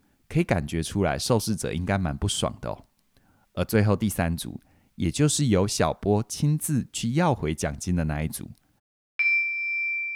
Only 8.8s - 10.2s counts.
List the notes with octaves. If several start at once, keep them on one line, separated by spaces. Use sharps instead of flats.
D7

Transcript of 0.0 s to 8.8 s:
可以感觉出来受试者应该蛮不爽的哦。而最后第三组，也就是由小波亲自去要回奖金的那一组，